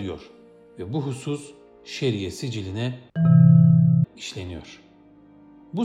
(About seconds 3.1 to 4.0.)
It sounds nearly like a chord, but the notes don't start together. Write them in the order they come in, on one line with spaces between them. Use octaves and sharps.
E3 A2 C3